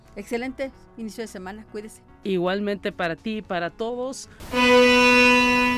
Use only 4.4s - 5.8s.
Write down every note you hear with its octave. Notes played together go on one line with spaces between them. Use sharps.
B3 B4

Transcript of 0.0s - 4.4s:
Excelente inicio de semana, cuídese. Igualmente para ti y para todos.